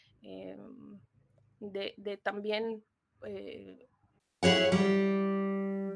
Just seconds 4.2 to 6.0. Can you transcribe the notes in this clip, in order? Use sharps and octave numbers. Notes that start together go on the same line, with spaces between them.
E4 G#4 C#5 F#5
G3